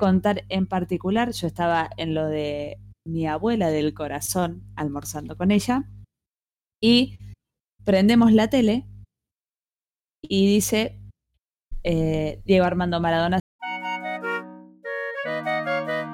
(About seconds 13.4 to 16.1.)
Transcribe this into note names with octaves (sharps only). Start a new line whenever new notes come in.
F#3 B3 D#4 F#5 A#5
F#5 A#5
D#5 F#5
F#4 A#4
A#4 C#5
C#5
D#3 A#3 D#4 B4 D#5
D#5 F#5
C#5 F5
B4 D#5